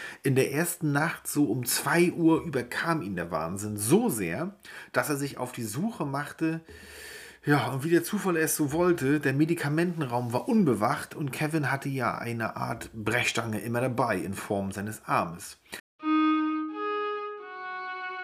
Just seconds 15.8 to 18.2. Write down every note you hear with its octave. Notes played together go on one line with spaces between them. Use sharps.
D#4
G#4
F#4